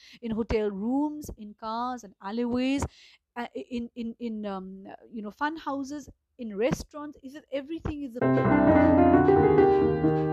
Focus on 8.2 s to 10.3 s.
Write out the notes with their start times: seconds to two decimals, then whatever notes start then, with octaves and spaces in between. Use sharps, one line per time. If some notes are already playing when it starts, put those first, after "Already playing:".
8.21 C3 C4
8.37 C4
8.45 C2
8.51 D4
8.67 F2 D#4
8.75 D4
8.83 D#4
8.90 C#3
8.98 F4
9.13 D3 F#4
9.28 G4
9.36 D#2
9.43 G#4
9.58 D#3 G4
9.81 D#2
10.03 D#3